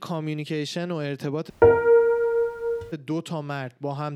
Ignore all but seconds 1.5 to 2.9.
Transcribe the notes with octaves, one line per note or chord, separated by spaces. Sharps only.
A#4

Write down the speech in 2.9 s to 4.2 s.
دو تا مرد با هم